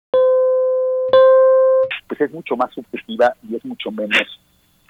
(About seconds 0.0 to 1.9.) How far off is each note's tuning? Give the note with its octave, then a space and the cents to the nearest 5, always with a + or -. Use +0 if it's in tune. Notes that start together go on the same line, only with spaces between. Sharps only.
C5 -30
C5 +0